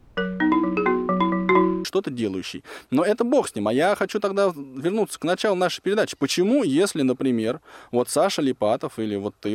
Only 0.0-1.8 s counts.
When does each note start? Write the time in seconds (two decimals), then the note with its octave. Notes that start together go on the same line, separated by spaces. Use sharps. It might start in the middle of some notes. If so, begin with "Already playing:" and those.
0.17 F#3 A#4
0.40 B3 D#4
0.52 E4
0.63 F#3
0.77 G#4
0.86 B3 F#4
1.09 F#3
1.20 E4
1.32 F#3
1.49 F#4
1.55 F#3 E4